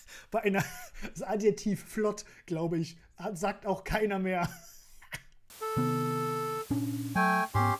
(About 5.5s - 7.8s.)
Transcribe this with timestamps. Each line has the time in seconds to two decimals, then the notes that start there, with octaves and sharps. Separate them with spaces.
5.61 A4
5.77 C3 D#3 B3
6.70 A#2 C#4 D4
7.16 F#3 A3 G5 G#5
7.55 G#2 B3 C#4 G4 C6